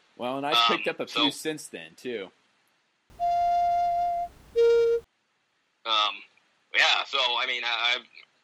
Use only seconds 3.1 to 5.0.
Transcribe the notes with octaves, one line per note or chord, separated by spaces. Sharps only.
F5
A#4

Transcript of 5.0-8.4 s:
um, yeah. So, I mean, I, I've